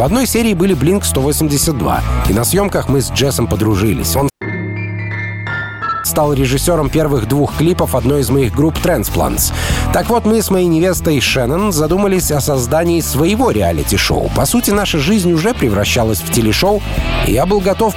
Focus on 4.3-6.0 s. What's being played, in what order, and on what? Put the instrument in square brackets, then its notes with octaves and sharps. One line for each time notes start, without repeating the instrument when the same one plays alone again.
[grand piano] G#2 F3 A6 C7
D7
C7
B6 D7
A6 C7
F6 A6
E6 G#6